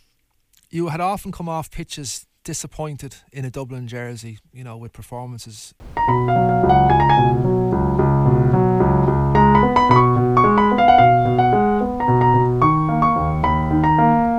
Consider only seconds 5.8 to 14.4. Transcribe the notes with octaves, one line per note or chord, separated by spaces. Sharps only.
A#5
B2 B5
F5
F#3
F5
C#2
F#5
C#2 G#5
A#5
G#5
B2
F#3
C#2
C#2
B2
F#3
C#2
C#2
G#3 A#5
B5
B3
B5
B2 B5
C#6
B2
C#6
G#3
B5
B3
F5
F#5
B2 F5
B2
F#5
G#3
B3
A#5
B2
A#5
B2
D#3 C#6
A#3
C#6
D#2
D#2 B5
D#3
A#5
A#3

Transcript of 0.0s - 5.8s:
You had often come off pitches disappointed in a Dublin jersey, you know, with performances